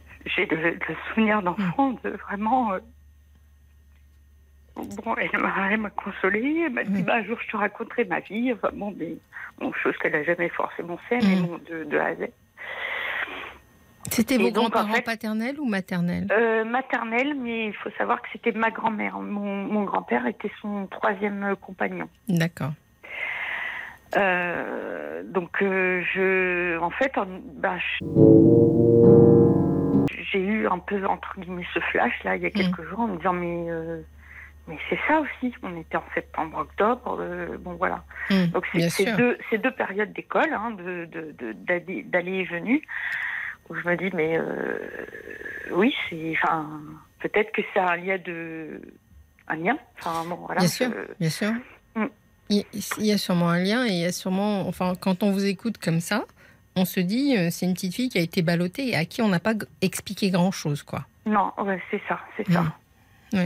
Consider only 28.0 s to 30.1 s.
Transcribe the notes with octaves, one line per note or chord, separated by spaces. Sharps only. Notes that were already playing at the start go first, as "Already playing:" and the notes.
Already playing: G1 F#2 C#3 E3 G3
G1 F#2 A2 C#3 E3 G3
A#2
A#2
G1 F#2 C#3 E3 G3
C#3 G3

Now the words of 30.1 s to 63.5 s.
j'ai eu un peu entre guillemets ce flash là il y a quelques jours en me disant mais euh, mais c'est ça aussi. On était en septembre, octobre. bon voilà. Mm, Donc c'est ces deux ces deux périodes d'école, hein, de de- de- d'aller et venue, où je me dis mais oui c'est enfin peut-être que ça a un lien de un lien. Enfin bon voilà. bien sûr, je- bien sûr. Mm. Il y a sûrement un lien et il y a sûrement, enfin, quand on vous écoute comme ça, on se dit, euh, c'est une petite fille qui a été ballottée et à qui on n'a pas expliqué grand-chose, quoi. Non, ouais, c'est ça, c'est ça. Mm. Ouais.